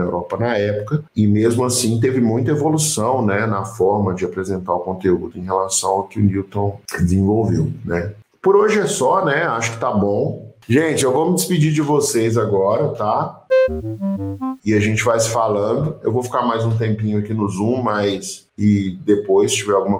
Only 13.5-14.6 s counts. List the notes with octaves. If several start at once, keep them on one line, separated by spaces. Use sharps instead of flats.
C5
D#2
A2
G3
G2
C4